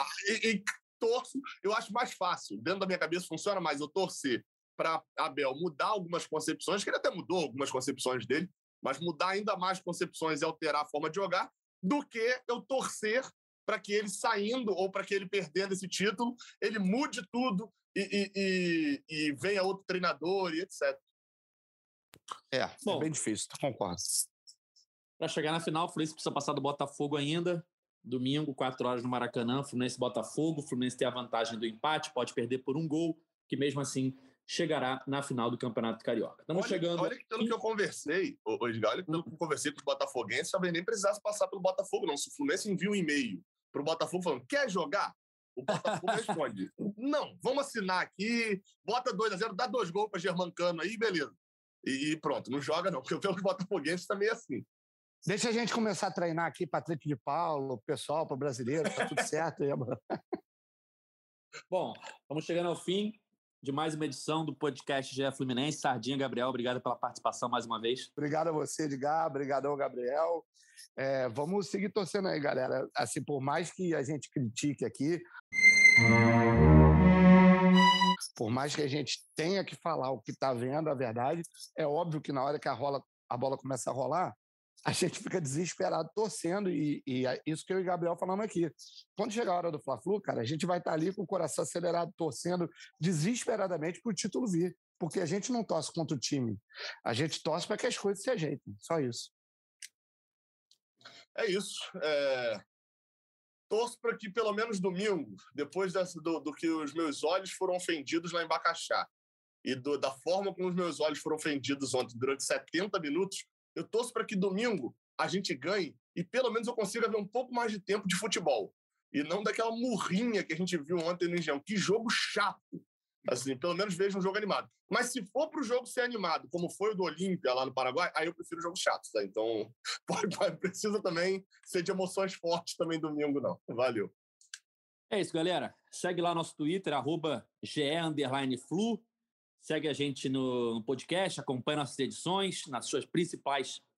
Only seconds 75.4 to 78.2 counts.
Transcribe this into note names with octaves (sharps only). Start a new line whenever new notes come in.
C7
A#2
D#2
F#3
B5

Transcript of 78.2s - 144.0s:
por mais que a gente tenha que falar o que está vendo, a verdade, é óbvio que na hora que a, rola, a bola começa a rolar, a gente fica desesperado torcendo, e, e é isso que eu e o Gabriel falando aqui. Quando chegar a hora do Fla-Flu, cara, a gente vai estar tá ali com o coração acelerado, torcendo desesperadamente para o título vir. Porque a gente não torce contra o time. A gente torce para que as coisas se ajeitem. Só isso. É isso. É torço para que pelo menos domingo, depois dessa, do, do, que os meus olhos foram ofendidos lá em Bacaxá e do, da forma como os meus olhos foram ofendidos ontem durante 70 minutos, eu torço para que domingo a gente ganhe e pelo menos eu consiga ver um pouco mais de tempo de futebol. E não daquela murrinha que a gente viu ontem no Engenhão. Que jogo chato. Assim, pelo menos vejo um jogo animado. Mas se for para o jogo ser animado, como foi o do Olímpia lá no Paraguai, aí eu prefiro jogos chatos. Tá? Então, pode, pode, precisa também ser de emoções fortes também domingo, não. Valeu. É isso, galera. Segue lá nosso Twitter, arroba GE_Flu. Segue a gente no, no podcast, acompanha nossas edições nas suas principais